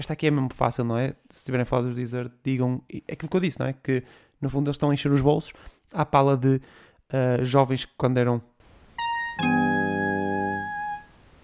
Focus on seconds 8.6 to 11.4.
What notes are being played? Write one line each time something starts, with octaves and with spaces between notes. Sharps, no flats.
A#5
G2 E3 B3 G#5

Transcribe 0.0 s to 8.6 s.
Esta aqui é mesmo fácil, não é? Se estiverem a falar do Desert, digam. É aquilo que eu disse, não é? Que no fundo eles estão a encher os bolsos à pala de uh, jovens que quando eram